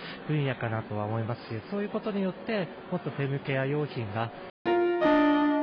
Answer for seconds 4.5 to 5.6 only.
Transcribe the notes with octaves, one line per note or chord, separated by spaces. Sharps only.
F4 A#4
D4 D#5